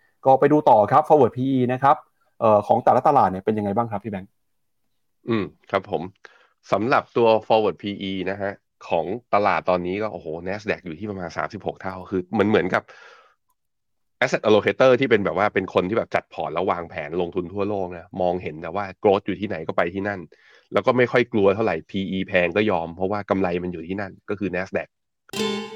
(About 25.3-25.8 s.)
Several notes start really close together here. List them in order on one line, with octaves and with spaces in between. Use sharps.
G4 G#3 A4